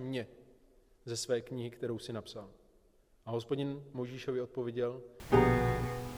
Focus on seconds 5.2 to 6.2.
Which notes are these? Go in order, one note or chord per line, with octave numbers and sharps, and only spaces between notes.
A#1 B2 D3 B3 G4 G#4 G5 A#5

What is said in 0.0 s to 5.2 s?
mě ze své knihy, kterou si napsal. A hospodin Mojžíšovi odpověděl,